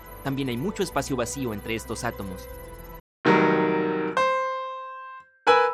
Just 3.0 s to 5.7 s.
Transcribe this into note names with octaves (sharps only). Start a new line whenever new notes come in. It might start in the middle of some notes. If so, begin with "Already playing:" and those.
F1 D#3 F#3 G3 A#4
C5
A#4 B4 G#5 B5 E6